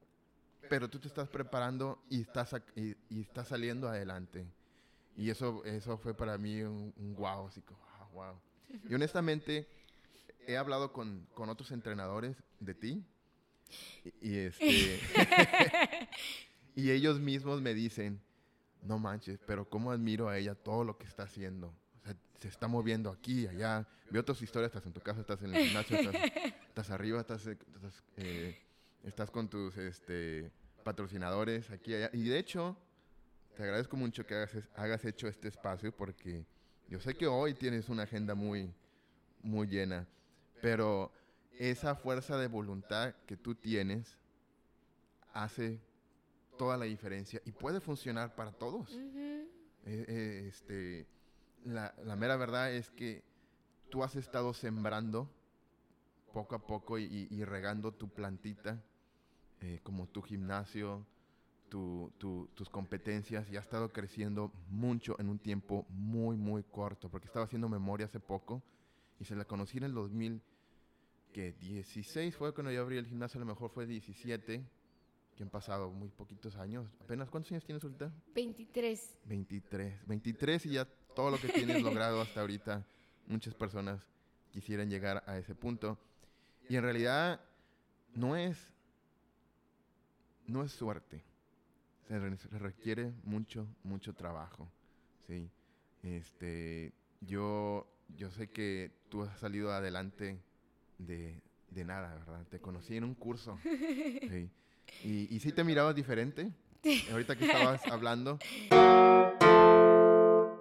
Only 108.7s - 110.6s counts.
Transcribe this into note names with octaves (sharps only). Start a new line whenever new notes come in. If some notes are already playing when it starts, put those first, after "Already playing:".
F#3 A#3
F3 A3